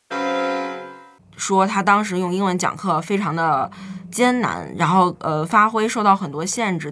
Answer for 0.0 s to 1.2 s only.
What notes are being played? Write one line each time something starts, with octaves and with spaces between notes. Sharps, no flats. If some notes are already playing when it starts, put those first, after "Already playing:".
C#3 F#3 C4 B4 C5 F5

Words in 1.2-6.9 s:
说，他当时用英文讲课非常的。艰难，然后呃，发挥受到很多限制。